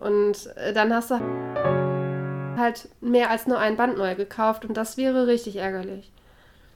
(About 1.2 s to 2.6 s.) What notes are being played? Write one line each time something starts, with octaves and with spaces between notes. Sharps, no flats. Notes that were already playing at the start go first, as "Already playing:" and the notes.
Already playing: B2 A3 C#4
D5
C#3 F#3 C#4 C#5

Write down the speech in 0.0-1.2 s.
Und äh, dann hast du